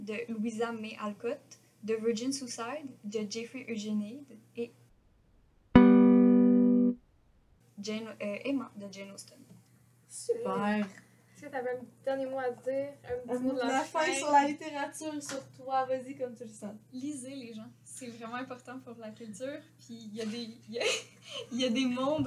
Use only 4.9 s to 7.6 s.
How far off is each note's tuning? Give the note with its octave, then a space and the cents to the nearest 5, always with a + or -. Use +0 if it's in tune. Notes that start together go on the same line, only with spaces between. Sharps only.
G3 +0 B3 -10